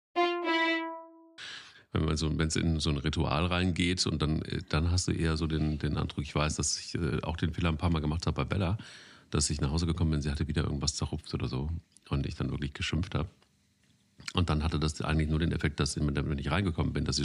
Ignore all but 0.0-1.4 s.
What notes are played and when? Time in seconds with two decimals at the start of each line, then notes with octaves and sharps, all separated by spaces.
0.16 F4
0.45 E4